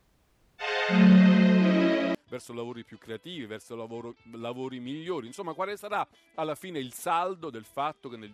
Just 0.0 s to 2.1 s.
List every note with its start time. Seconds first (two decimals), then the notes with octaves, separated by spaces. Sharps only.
0.57 G#4 C5 D#5 F5 F#5 A5
0.88 F#3 A3 C5 D#5
1.56 C#4 E4 D#5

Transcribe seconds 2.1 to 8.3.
verso lavori più creativi, verso lavoro, lavori migliori, insomma quale sarà alla fine il saldo del fatto che nel